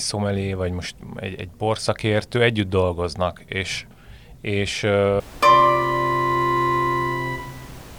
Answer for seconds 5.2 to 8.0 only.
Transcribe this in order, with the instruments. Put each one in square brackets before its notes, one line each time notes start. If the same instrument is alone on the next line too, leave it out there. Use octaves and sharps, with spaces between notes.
[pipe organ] C3 B5 [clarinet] F4 [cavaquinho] D5 C6 D6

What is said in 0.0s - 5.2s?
szomelé, vagy most egy, egy borszakértő együtt dolgoznak, és, és,